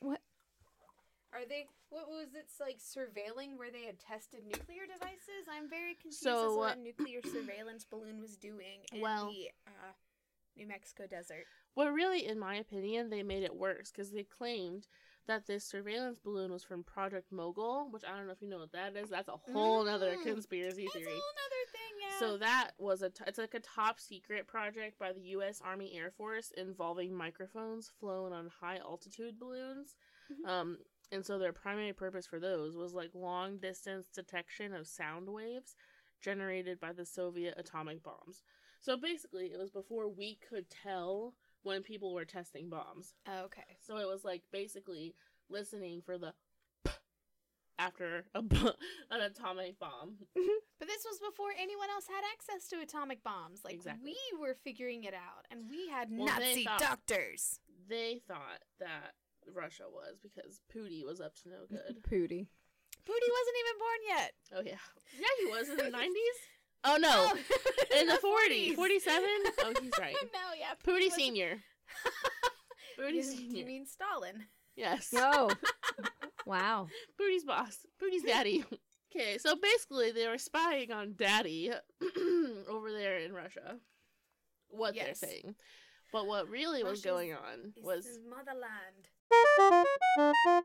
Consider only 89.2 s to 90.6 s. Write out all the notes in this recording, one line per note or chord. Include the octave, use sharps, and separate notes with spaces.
A#4
D5
G4
F4
C#5
F#5
D4
A#5
F4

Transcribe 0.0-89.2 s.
What? Are they? What was it like surveilling where they had tested nuclear devices? I'm very confused So, as to uh, what a nuclear surveillance balloon was doing in well- the uh, New Mexico desert. Well, really, in my opinion, they made it worse because they claimed that this surveillance balloon was from Project Mogul, which I don't know if you know what that is. That's a whole other Mm. conspiracy It's a whole theory. other thing, yeah. So that was a t- it's like a top secret project by the U.S. Army Air Force involving microphones flown on high altitude balloons. Mhm. Um, and so their primary purpose for those was like long distance detection of sound waves generated by the Soviet atomic bombs. So basically, it was before we could tell when people were testing bombs. okay. So it was like basically listening for the after a bu- an atomic bomb. Mm-hmm. But this was before anyone else had access to atomic bombs. Like Exactly. we were figuring it out, and we had Well, they Nazi thought- doctors. they thought that Russia was because Pooty was up to no good. Pooty. Pooty wasn't even born yet. oh yeah, yeah, he was in the nineties. Oh no, oh. in the 40s, 47? Oh, he's right. no, yeah. Pooty was- Senior. Pooty You, you mean Stalin? Yes. Yo. Wow. Pooty's boss. Pooty's daddy. Okay, so basically they were spying on Daddy over there in Russia. What Yes. they're saying. But what really was going on was his motherland.